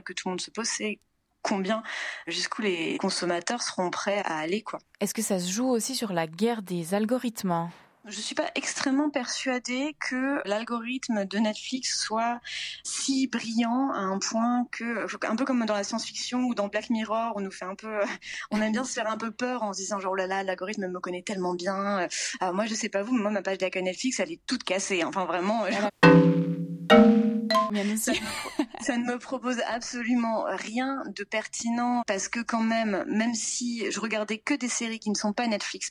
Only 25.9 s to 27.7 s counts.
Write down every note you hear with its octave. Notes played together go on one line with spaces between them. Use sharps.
E3 F3 C#4 D#4 G4 B4
G#3 A3 B3 A#4 D#5
E5 C6